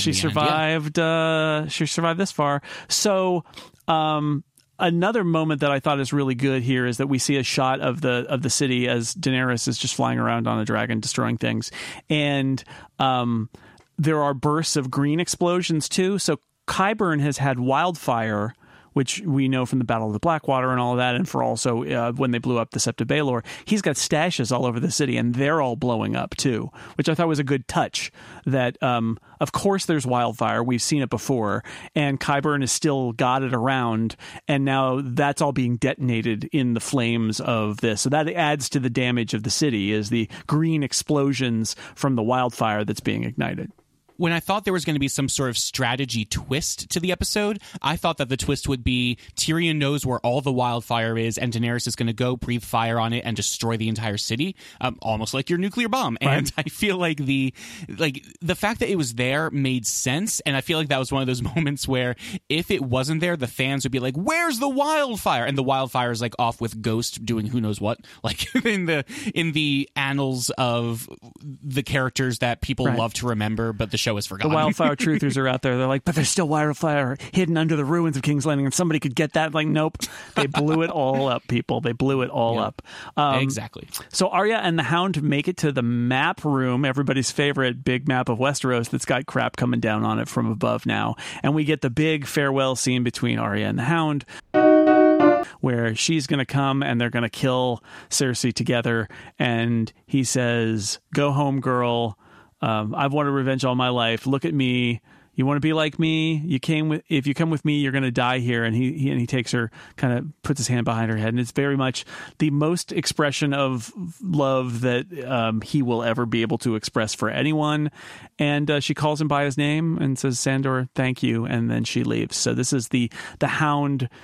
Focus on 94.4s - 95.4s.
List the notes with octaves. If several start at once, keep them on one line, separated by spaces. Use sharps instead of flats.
D#4 F#4
D#4 F#4
D4 F4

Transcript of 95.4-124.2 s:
where she's going to come and they're going to kill Cersei together, and he says, "Go home, girl." Um, I've wanted revenge all my life. Look at me. You want to be like me? You came with. If you come with me, you're going to die here. And he, he and he takes her, kind of puts his hand behind her head, and it's very much the most expression of love that um, he will ever be able to express for anyone. And uh, she calls him by his name and says, "Sandor, thank you," and then she leaves. So this is the the Hound